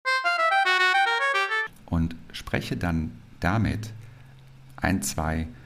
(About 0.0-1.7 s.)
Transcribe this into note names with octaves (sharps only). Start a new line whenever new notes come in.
C5
F5
E5
G5
F#4
F#4
G5
A#4
C#5
G4
A4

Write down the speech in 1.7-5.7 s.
und spreche dann damit ein, zwei